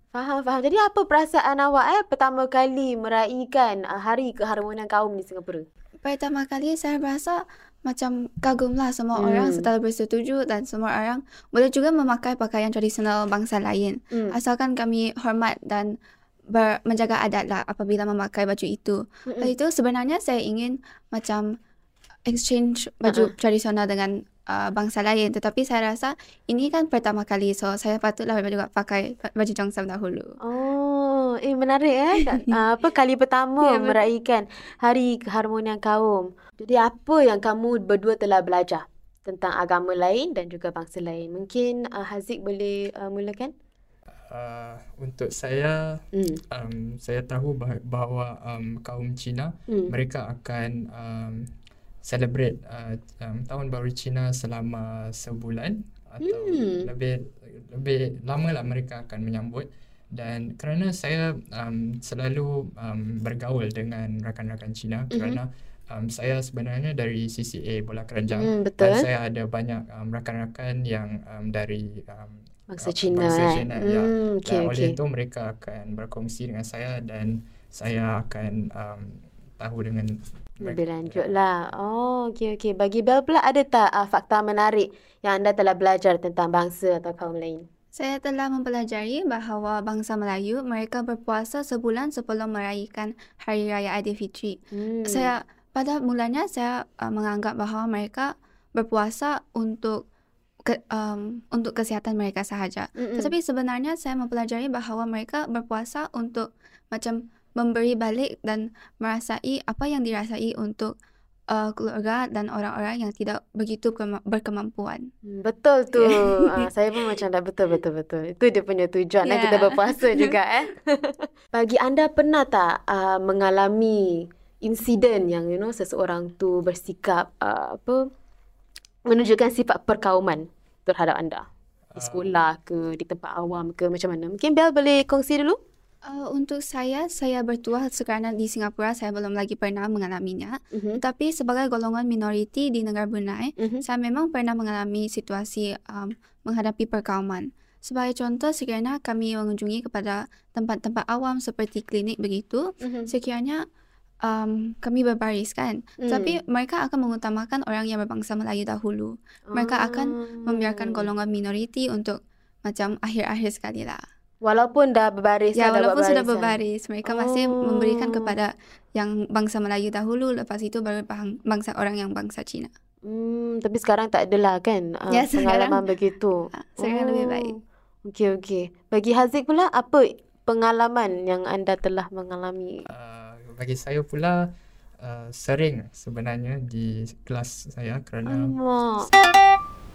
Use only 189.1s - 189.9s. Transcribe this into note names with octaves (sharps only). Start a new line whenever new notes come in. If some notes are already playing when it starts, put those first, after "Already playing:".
G4
F4
G4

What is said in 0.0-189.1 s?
Faham faham. Jadi apa perasaan awak eh pertama kali meraihkan uh, hari keharmonian kaum di Singapura? Pertama kali saya rasa macam kagum lah semua Hmm. orang setelah bersetuju dan semua orang boleh juga memakai pakaian tradisional bangsa lain. Hmm. Asalkan kami hormat dan ber, menjaga adat lah apabila memakai baju itu. Mm-mm. Lepas itu sebenarnya saya ingin macam exchange baju Uh-uh. tradisional dengan uh, bangsa lain. Tetapi saya rasa ini kan pertama kali so saya patutlah juga pakai baju Chongsam dahulu. Oh, eh menarik eh. uh, apa kali pertama Ya, betul. meraihkan hari keharmonian kaum. Jadi apa yang kamu berdua telah belajar tentang agama lain dan juga bangsa lain? Mungkin uh, Haziq boleh uh, mulakan? Uh, untuk saya, Hmm. um, saya tahu bah- bahawa um, kaum Cina Hmm. mereka akan um, celebrate uh, um, tahun baru Cina selama sebulan atau Hmm. lebih lebih lama lah mereka akan menyambut dan kerana saya um, selalu um, bergaul dengan rakan-rakan Cina Mhm. kerana um, saya sebenarnya dari CCA bola keranjang dan betul. saya ada banyak um, rakan-rakan yang um, dari um, Bangsa Cina bangsa eh. Cina, ya. Hmm, okey dan oleh okey. itu mereka akan berkongsi dengan saya dan saya akan um, tahu dengan Lebih lanjut lah. Oh, okey okey. Bagi Bel pula ada tak uh, fakta menarik yang anda telah belajar tentang bangsa atau kaum lain? Saya telah mempelajari bahawa bangsa Melayu mereka berpuasa sebulan sebelum merayakan Hari Raya Aidilfitri. Hmm. Saya pada mulanya saya uh, menganggap bahawa mereka berpuasa untuk ke, um, untuk kesihatan mereka sahaja. Mm-mm. Tetapi sebenarnya saya mempelajari bahawa mereka berpuasa untuk macam memberi balik dan merasai apa yang dirasai untuk uh, keluarga dan orang-orang yang tidak begitu berkema- berkemampuan. Hmm, Betul tu. ah, saya pun macam dah betul betul betul. Itu dia punya tujuan yeah. Kita berpuasa juga eh. Bagi anda pernah tak uh, mengalami insiden yang you know seseorang tu bersikap uh, apa menunjukkan sifat perkauman terhadap anda? Di sekolah ke, di tempat awam ke, macam mana? Mungkin Bel boleh kongsi dulu? Uh, untuk saya, saya bertuah sekarang di Singapura, saya belum lagi pernah mengalaminya. Mhm. Tetapi sebagai golongan minoriti di negara Brunei, Mhm. saya memang pernah mengalami situasi um, menghadapi perkauman. Sebagai contoh, sekiranya kami mengunjungi kepada tempat-tempat awam seperti klinik begitu, Mhm. sekiranya um, kami berbaris kan. Hmm. Tapi mereka akan mengutamakan orang yang berbangsa Melayu dahulu. Mereka akan membiarkan Ah. golongan minoriti untuk macam akhir-akhir sekali lah. Walaupun dah berbaris Ya, dah walaupun buat sudah barisan. berbaris, mereka masih Oh. memberikan kepada yang bangsa Melayu dahulu, lepas itu baru bang- bangsa orang yang bangsa Cina. Hmm, tapi sekarang tak adalah kan uh, Ya, sekarang- pengalaman begitu. Ah, sekarang lebih baik. Okey, okey. Bagi Haziq pula, apa pengalaman yang anda telah mengalami? Uh, bagi saya pula uh, sering sebenarnya di kelas saya kerana Alamak.